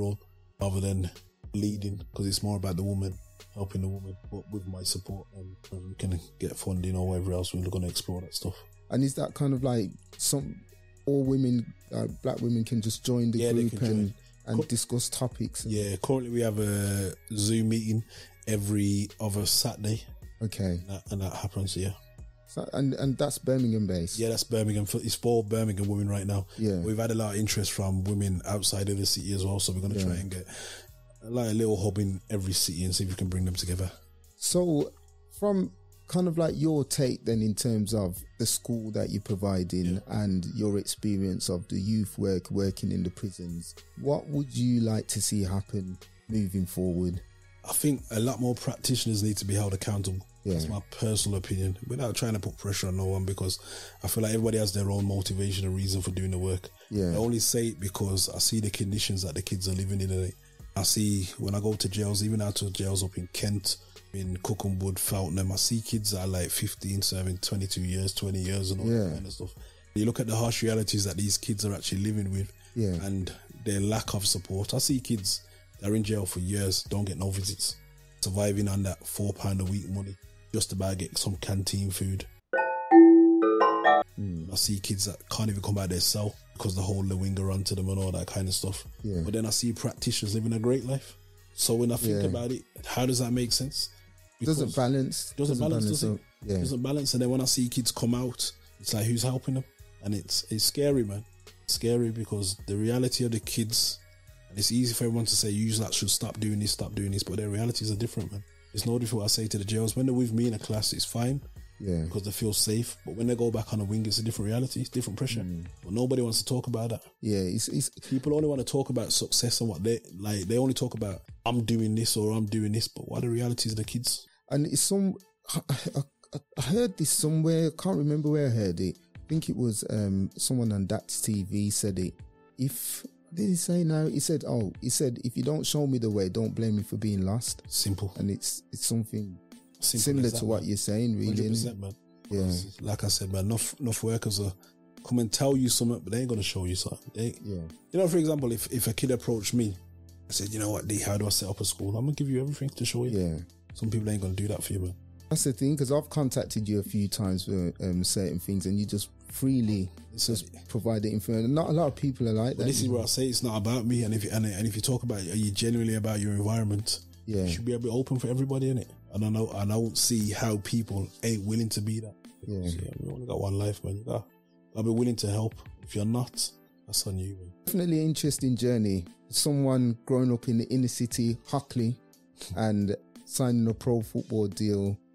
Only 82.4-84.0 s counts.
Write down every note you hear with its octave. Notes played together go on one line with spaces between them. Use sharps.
C5 E5 A5
E4 G5
A4 C#5 E6
B4 C#5 F5 G#5 B5 C6
D5 E5 F#5 G#5 D6 E6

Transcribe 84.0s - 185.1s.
Hmm. I see kids that can't even come out their cell because the whole winger onto them and all that kind of stuff. Yeah. But then I see practitioners living a great life. So when I think Yeah. about it, how does that make sense? Doesn't balance. doesn't balance, does it? out. Yeah. Doesn't balance. And then when I see kids come out, it's like who's helping them, and it's it's scary, man. It's scary because the reality of the kids, and it's easy for everyone to say you that should stop doing this, stop doing this, but their realities are different, man. It's no different what I say to the jails. When they're with me in a class, it's fine Yeah. because they feel safe. But when they go back on the wing, it's a different reality, it's different pressure. Mm. But nobody wants to talk about that. Yeah. It's, it's, People only want to talk about success and what they like. They only talk about I'm doing this or I'm doing this, but what are the realities of the kids? and it's some, I, I, I heard this somewhere. I can't remember where I heard it. I think it was um, someone on Dax TV said it. If, did he say now? He said, oh, he said, if you don't show me the way, don't blame me for being lost. Simple. And it's, it's something Simple similar to what man. you're saying, really. 100%, man. Yeah. Like I said, man, enough enough workers are come and tell you something, but they ain't gonna show you something. They, Yeah. you know, for example, if if a kid approached me, I said, you know what, D, how do I set up a school? I'm gonna give you everything to show you. Yeah. Some people ain't gonna do that for you, man. That's the thing, because I've contacted you a few times for um, certain things, and you just freely just provide the information. Not a lot of people are like that. This is where I say it's not about me, and if you, and, and if you talk about, are you genuinely about your environment? Yeah. you should be able to open for everybody in it. And I know, and I don't see how people ain't willing to be that. Yeah. Because, yeah, we only got one life, man. You got, gotta be willing to help. If you're not, that's on you, man. Definitely interesting journey. Someone growing up in the inner city, Hockley, and signing a pro football deal